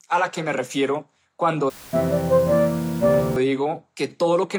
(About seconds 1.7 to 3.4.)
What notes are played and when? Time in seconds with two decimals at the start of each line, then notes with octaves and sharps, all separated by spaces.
1.93 F2 C3 E3 E5
2.11 D5
2.29 C5
2.46 E3 A#3 E4 D5
3.01 D2 C3 E3 A#3 D5